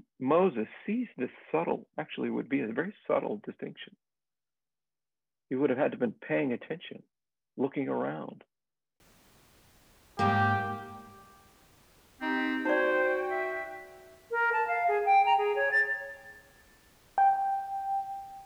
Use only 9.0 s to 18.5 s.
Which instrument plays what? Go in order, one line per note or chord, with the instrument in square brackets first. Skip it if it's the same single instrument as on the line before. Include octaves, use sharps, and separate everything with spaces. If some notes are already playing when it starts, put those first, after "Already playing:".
[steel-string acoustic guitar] G#2 G3 A#3 [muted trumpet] G4
[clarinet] C4 [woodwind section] D#4 G4
[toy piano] D#4 D5 [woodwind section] F#4 G5 [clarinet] C5
[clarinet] E5
[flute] A#4
A5
F5
G#4
G5
A#5
G#4
C#5
A6
[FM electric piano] G5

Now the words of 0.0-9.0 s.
Moses sees this subtle, actually would be a very subtle distinction. He would have had to have been paying attention, looking around.